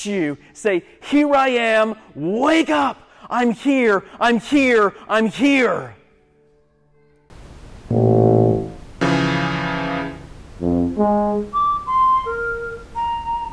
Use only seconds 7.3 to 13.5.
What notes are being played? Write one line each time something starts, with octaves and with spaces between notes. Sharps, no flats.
A1 A#2
C#3 E3 F3
F2
G#3
D6
C6
A#4
A#5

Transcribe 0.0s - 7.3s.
you. Say, Here I am, wake up. I'm here, I'm here, I'm here.